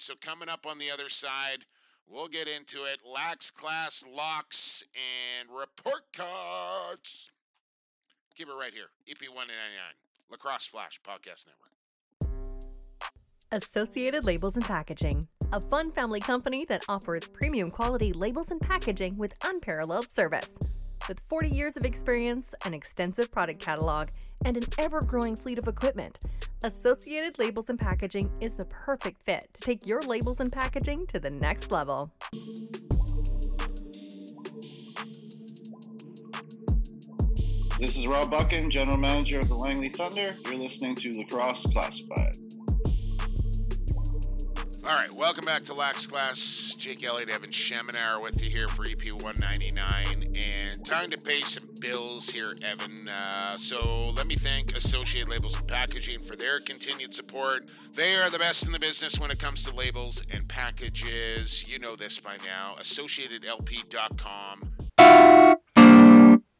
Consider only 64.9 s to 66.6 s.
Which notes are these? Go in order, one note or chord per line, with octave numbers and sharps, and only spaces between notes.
D#4 F4 F#4 E5 F5
G3 A#3 D4 C5